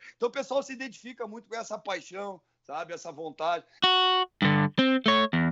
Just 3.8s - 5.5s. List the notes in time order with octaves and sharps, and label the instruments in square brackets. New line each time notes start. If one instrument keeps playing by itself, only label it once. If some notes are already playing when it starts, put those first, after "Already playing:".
[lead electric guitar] F#4
G2 D3
C4
A3 C#5
E2